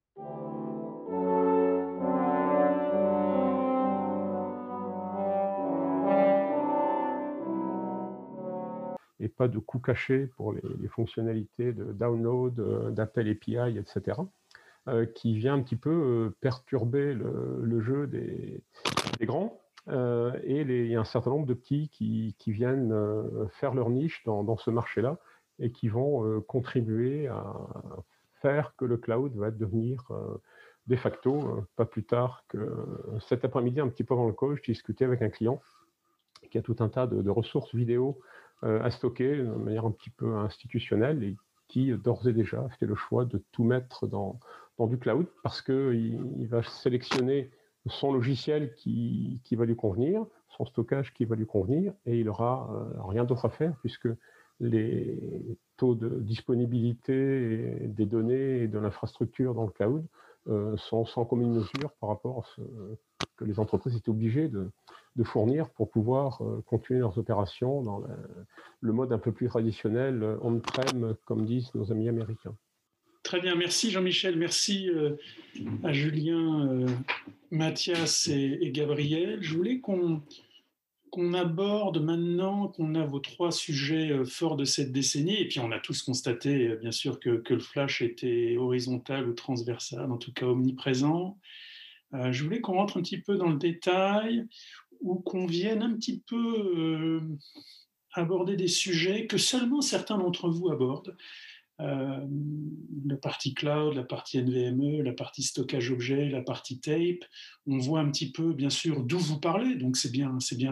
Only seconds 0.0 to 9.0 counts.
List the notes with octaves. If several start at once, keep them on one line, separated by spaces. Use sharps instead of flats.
D2 C3 E3 G4
F#2 F#3 A4
F#2 D3 F#3 C4
D4
G2 D3 F#3
C4
G2 D3 F#3
B3
G2 F#3
G3
F#2 E3 F#3
G3
C2 C3 F#3 D4
C2 B2 F#3 E4
D2 C3 F#3